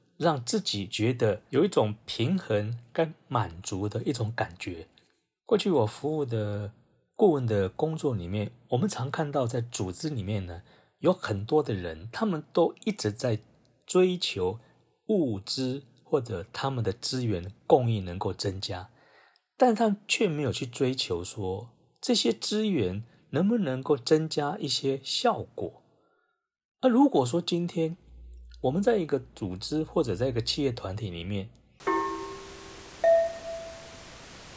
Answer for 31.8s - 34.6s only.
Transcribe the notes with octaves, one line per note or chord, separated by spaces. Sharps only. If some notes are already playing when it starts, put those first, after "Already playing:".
E4 G4
E5